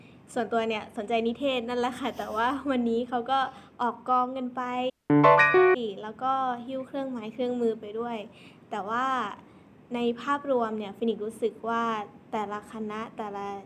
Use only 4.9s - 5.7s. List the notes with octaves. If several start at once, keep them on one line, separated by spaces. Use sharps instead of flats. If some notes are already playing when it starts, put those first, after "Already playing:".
D3
B4 D5 E5 A5 C6 C#6
D6 F#6 G#6 A#6 D7 D#7
F#4 F5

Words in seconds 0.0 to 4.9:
ส่วนตัวเนี่ยสนใจนิเทศนั่นแหละค่ะ แต่ว่าวันนี้เขาก็ออกกองกันไป